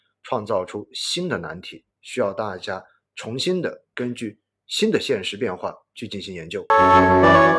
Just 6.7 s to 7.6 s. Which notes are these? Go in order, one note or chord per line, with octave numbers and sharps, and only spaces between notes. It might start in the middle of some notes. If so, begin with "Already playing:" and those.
Already playing: A4 C#5
F#2
F#2
F#2
E3 D5
C#5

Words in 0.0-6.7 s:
创造出新的难题，需要大家重新的根据新的现实变化去进行研究。